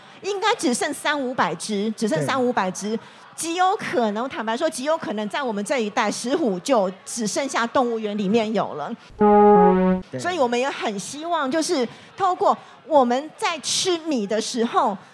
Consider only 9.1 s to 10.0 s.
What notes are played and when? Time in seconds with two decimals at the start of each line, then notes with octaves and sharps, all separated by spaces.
9.21 G#3 G#4
9.56 F#3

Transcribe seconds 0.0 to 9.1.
应该只剩三五百只，只剩三五百只。极有可能，坦白说，极有可能在我们这一代，石虎就只剩下动物园里面有了。